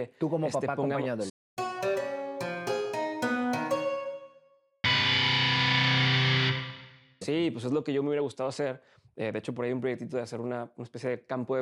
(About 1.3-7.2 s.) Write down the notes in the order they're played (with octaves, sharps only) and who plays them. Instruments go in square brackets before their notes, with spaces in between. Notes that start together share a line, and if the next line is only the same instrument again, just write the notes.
[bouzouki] F#4
G3
C#4
F3
G#4
D#4
B3
D#3
C#5
[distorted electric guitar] C3 B4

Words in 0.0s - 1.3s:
este, Tú como papá acompañándolo.